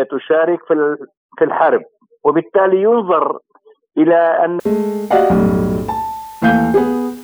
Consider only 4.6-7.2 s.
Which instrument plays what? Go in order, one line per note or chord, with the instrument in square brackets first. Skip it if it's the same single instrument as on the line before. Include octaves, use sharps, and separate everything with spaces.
[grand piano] G#3 A3
F#4 G4 D5 D#5 F5 F#5
B1 F#2 A2 G3
A5
D#2 E3 A3 F5 G6
B3 G#4